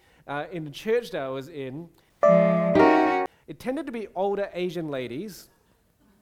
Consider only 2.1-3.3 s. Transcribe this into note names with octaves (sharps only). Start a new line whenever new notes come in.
F3 G#3 D5 E5
C#4 D#4 F#4 G4 A#4